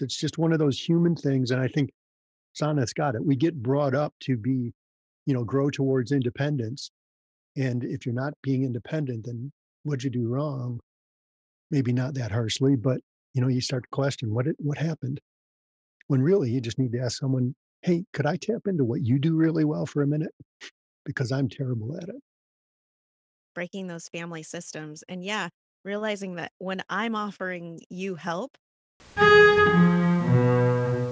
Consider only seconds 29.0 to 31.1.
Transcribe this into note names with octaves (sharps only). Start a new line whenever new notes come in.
G#4
F3
B2